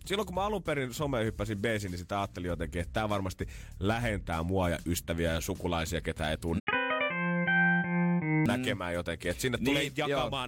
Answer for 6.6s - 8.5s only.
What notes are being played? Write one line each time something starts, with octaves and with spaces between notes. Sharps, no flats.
G#4
C4 B4
D#5
D5
F3 C5
F3 G5
F3
D#3